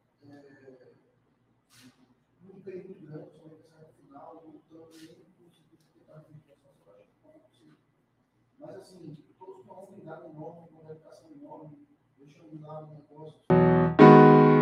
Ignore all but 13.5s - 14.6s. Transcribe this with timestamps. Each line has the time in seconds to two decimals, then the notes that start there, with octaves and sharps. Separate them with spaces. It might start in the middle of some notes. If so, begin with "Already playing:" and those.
Already playing: E2 B2 F#3
13.99 D#3 G#3 B3 F#4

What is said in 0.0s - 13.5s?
é, num período grande, reta final, lutando nem tentar vir eu acho que não é possível. Mas, assim, todos com uma unidade enorme, com uma dedicação enorme, deixando de lado negócios,